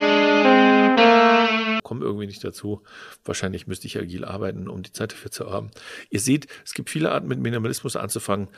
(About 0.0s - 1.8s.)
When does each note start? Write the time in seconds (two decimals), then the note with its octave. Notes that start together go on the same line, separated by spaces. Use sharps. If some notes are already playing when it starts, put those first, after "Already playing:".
Already playing: G#3 D4
0.45 C4
0.97 A3 A#3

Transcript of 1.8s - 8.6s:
komme irgendwie nicht dazu. Wahrscheinlich müsste ich agil arbeiten, um die Zeit dafür zu haben. Ihr seht, es gibt viele Arten mit Minimalismus anzufangen.